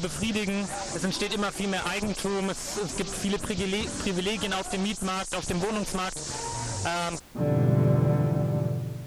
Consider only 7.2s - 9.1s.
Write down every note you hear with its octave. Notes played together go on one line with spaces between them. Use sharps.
F2 G#2 B2 D3 E3 G3